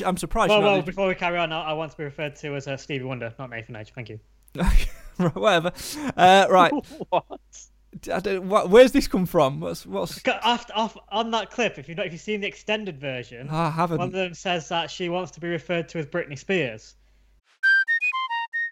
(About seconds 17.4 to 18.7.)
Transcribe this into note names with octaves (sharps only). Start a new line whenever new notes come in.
G6
A#6
D#7
C6
A#5
A#6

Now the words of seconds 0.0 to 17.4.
I'm surprised. Well, you're well, before we carry on, I, I want to be referred to as uh, Stevie Wonder, not Nathan Edge. Thank you. right, whatever. Uh, right. what? I don't, what, where's this come from? What's what's? After, off, on that clip, if you've not, if you've seen the extended version, I haven't. one of them says that she wants to be referred to as Britney Spears.